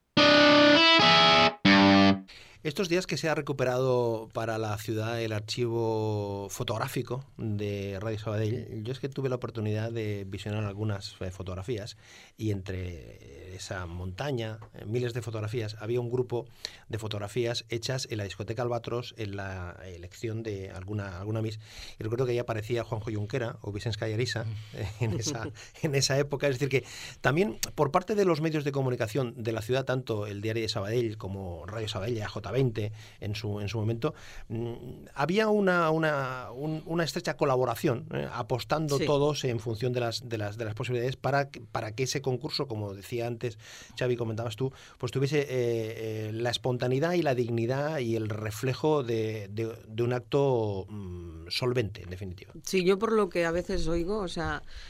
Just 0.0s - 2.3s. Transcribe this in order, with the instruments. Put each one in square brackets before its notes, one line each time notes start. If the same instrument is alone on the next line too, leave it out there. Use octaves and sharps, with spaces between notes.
[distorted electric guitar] D4 D#5
E4
G#4 E5
G2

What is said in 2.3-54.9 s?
Estos días que se ha recuperado para la ciudad el archivo fotográfico de Radio Sabadell, yo es que tuve la oportunidad de visionar algunas eh, fotografías y entre esa montaña, eh, miles de fotografías, había un grupo de fotografías hechas en la discoteca Albatros en la elección de alguna, alguna Miss. Y recuerdo que ahí aparecía Juanjo Junquera o Vicens Callarisa eh, en, esa, en esa época. Es decir, que también por parte de los medios de comunicación de la ciudad, tanto el Diario de Sabadell como Radio Sabadell, J20 en su, en su momento, mm, había una, una, un- una estrecha colaboración, eh, apostando Sí. todos en función de las, de las, de las posibilidades para, que- para que ese concurso, como decía antes Xavi, comentabas tú, pues tuviese eh, eh, la espontaneidad y la dignidad y el reflejo de, de- de un acto mm, solvente, en definitiva. Sí, yo por lo que a veces oigo, o sea,